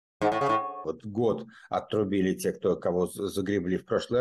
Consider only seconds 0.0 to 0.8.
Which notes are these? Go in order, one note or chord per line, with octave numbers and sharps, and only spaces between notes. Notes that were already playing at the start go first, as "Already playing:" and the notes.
G#2
A2
C#3
A2